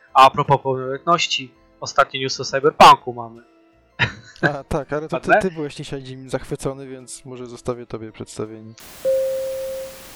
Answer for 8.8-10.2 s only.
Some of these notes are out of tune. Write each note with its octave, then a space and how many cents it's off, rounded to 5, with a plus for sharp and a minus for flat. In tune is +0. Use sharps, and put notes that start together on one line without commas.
C5 +25